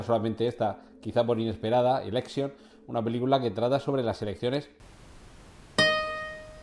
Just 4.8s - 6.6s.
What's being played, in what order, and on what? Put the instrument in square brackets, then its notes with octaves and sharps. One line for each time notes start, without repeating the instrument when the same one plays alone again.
[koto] D#5